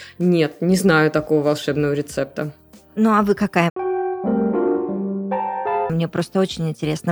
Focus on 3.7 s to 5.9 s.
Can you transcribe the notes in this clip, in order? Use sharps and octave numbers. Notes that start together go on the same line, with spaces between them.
F#4 G5
G3 A3 C4 A#4
D4 F4 F#4 A#4
G3
C5 G5 A5 A#5
G#4 F5 A5 B5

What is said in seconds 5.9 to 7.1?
Мне просто очень интересно.